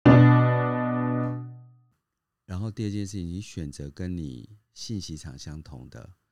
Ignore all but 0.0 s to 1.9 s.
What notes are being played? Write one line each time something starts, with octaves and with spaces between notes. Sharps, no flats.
B2 D4